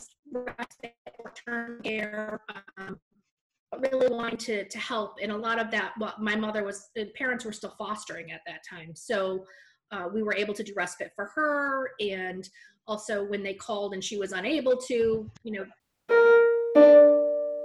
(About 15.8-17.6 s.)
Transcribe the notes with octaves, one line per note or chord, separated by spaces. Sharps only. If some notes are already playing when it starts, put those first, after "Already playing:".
A#4
D4